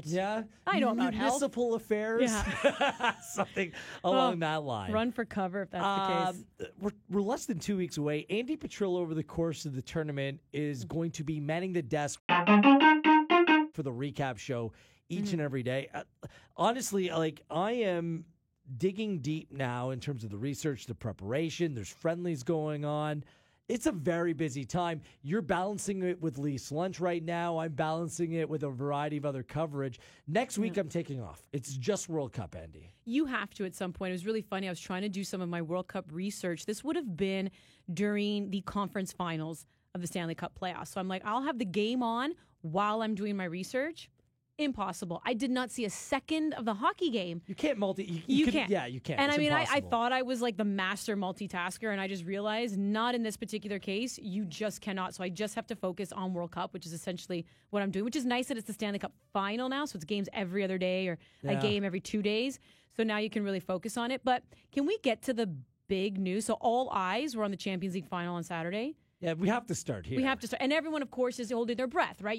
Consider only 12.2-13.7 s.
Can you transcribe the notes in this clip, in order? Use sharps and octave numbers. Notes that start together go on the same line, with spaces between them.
F3
G#3
C#4
D#4
D#4
F4
D#4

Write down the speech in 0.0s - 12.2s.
Yeah. I know about health. municipal affairs. Yeah. Something along Oh, that line. Run for cover if that's the case. Um, we're, we're less than two weeks away. Andy Petrillo, over the course of the tournament, is going to be manning the desk